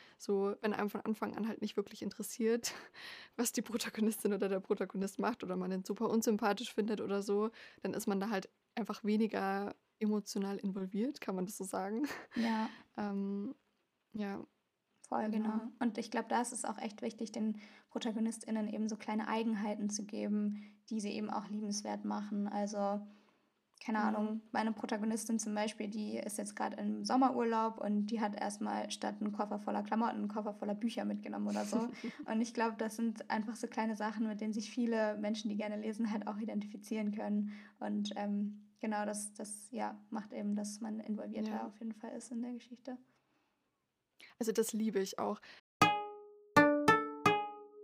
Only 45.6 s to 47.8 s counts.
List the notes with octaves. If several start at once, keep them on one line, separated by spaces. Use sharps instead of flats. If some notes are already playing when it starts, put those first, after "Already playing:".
G#4
D4
A4
G#4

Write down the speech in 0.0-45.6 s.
So, wenn einem von Anfang an halt nicht wirklich interessiert, was die Protagonistin oder der Protagonist macht oder man den super unsympathisch findet oder so, dann ist man da halt einfach weniger emotional involviert, kann man das so sagen. Ja. ähm, ja, Voll, genau. genau. Und ich glaube, da ist es auch echt wichtig, den ProtagonistInnen eben so kleine Eigenheiten zu geben, die sie eben auch liebenswert machen. Also, keine Ahnung, meine Protagonistin zum Beispiel, die ist jetzt gerade im Sommerurlaub und die hat erstmal statt einen Koffer voller Klamotten einen Koffer voller Bücher mitgenommen oder so. und ich glaube, das sind einfach so kleine Sachen, mit denen sich viele Menschen, die gerne lesen, halt auch identifizieren können. Und ähm, genau das, das ja, macht eben, dass man involvierter ja. auf jeden Fall ist in der Geschichte. Also das liebe ich auch.